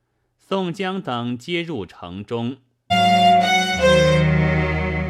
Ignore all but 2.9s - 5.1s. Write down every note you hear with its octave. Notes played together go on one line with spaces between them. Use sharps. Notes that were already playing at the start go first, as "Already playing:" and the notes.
Already playing: G#2 F#3 F5
F#5
D#2 D#3 F#3 C5